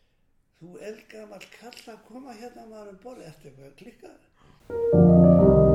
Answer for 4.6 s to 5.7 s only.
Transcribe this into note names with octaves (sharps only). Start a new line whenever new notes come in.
A#4
F2 D3 F3 D5
D#5
D5
C2 C3 D#3 D#5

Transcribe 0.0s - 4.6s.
Þú elgamall kall að koma hérna maður um borði eftir eitthvað klikkar.